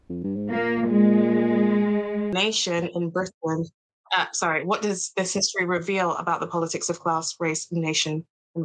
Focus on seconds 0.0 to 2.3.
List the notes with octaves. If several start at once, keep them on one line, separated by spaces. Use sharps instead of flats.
F2
G2
G#2
A#2 A#3
G#3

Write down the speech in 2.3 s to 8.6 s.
nation in Britain, uh, sorry, what does this history reveal about the politics of class, race, and nation in